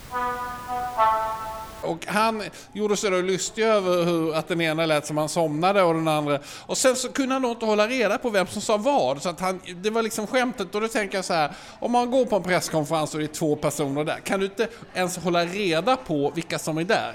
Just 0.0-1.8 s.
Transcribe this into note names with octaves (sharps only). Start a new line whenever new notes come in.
B3
B3
A3